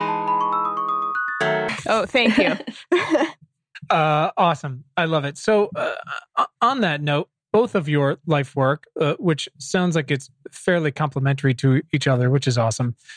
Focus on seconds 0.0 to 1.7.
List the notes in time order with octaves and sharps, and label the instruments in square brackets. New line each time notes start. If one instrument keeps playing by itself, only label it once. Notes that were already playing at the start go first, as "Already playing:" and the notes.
Already playing: [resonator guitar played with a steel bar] E3 G#3 D#4 G#4 [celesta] B5
[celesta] A5
B5
C#6
E6
D#6
C#6
D#6
D#6
F#6
A6
[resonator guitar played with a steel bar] D#3 F#3 A3 [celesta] G#6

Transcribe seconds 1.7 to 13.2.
Oh, thank you. Uh, awesome. I love it. So, uh, on that note, both of your life work, uh, which sounds like it's fairly complementary to each other, which is awesome,